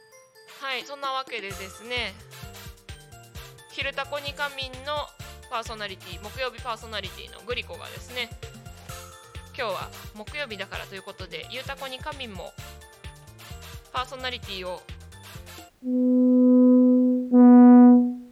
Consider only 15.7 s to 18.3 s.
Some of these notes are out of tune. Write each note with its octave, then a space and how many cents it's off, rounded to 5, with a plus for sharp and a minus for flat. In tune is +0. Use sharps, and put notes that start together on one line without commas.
B3 +30
B3 -10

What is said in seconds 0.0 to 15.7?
はいそんなわけでですね「昼タコニカミン」のパーソナリティ木曜日パーソナリティのグリコがですね今日は木曜日だからということで「ゆうたこにカミン」もパーソナリティを